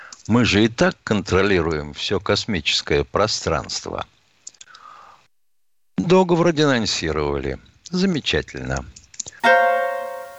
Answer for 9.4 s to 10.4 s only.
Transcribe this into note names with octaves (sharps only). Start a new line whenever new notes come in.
C5 C#5 F5 A#5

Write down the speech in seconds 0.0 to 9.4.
мы же и так контролируем все космическое пространство. Договор денонсировали. Замечательно.